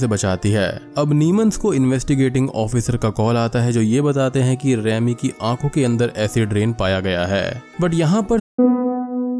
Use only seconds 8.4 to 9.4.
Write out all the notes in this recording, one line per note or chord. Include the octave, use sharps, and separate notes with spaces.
B3